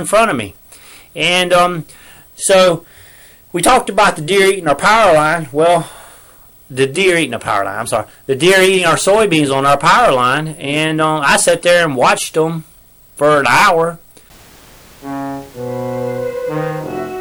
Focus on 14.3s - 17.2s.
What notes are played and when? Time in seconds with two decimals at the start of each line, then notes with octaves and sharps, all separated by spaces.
15.03 C#3
15.56 B2 B4 C5
16.49 D#3
16.83 F1 F#4 E5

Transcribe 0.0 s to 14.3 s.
in front of me. And um, so we talked about the deer eating our power line. Well, the deer eating a power line. I'm sorry, the deer eating our soybeans on our power line, and um, I sat there and watched them for an hour.